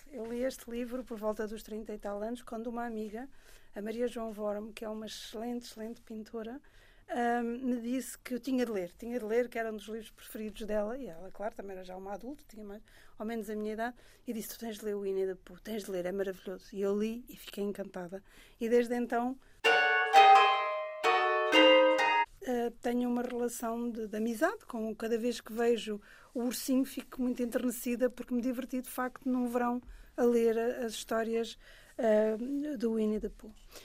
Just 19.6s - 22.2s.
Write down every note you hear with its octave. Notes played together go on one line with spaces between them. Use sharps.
A4 C#5 D5 F#5
G#4 D#5 E5 G5
D#5 E5 C6 D6
F#4 A4 D#5
D#4 C5 A#5 B5
G#4 A#5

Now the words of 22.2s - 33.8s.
ah, tenho uma relação de, de amizade com cada vez que vejo o ursinho fico muito enternecida porque me diverti de facto num verão a ler as histórias uh, do Winnie the Pooh.